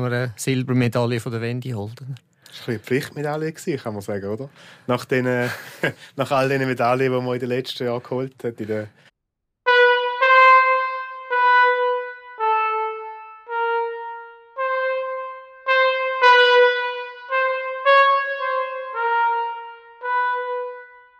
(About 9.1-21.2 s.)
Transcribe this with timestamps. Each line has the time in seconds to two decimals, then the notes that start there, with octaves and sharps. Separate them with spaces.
9.67 B4
10.22 C5
11.31 B4
12.40 A4
13.49 A#4
14.58 C5
15.68 C5
16.23 B4
17.31 C5
17.86 C#5
18.40 C5
18.95 A#4
20.03 B4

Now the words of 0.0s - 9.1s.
einer Silbermedaille von der Wendy Holdener. Das war eine Pflichtmedaille, kann man sagen, oder? Nach, den, nach all den Medaillen, die man in den letzten Jahren geholt hat, in der